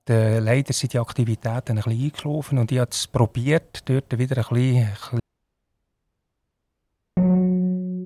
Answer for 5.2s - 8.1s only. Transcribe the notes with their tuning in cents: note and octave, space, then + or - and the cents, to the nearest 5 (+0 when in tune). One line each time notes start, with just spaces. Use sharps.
F#3 -15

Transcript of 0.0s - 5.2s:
äh, leider sind die Aktivitäten ein bisschen eingeschlafen und ich habe es probiert, dort wieder ein bisschen, ein